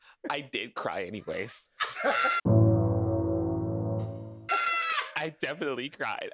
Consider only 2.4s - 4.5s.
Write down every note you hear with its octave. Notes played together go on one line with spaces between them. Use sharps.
A1 F#2 A2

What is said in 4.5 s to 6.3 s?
I definitely cried.